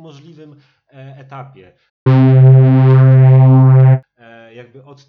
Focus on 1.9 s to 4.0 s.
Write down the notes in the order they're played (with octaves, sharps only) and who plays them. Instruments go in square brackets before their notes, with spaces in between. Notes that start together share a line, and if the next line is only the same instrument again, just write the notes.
[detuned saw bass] C3